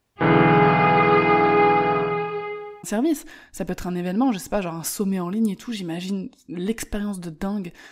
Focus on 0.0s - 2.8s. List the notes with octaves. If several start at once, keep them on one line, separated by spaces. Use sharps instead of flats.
B1 D3 E3 G#4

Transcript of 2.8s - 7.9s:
service. Ça peut être un événement, je sais pas, genre un sommet en ligne et tout. J'imagine l'expérience de dingue